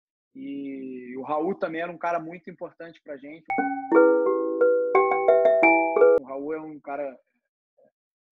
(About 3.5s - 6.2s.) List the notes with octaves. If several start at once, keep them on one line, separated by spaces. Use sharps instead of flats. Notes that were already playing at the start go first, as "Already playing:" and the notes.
Already playing: G5
C#4
E4 G#4 B4
G4
B4
G4 G5
G5
B4 E5
E5
E4 G#5
G#4 B4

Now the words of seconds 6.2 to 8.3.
O Raul é um cara é,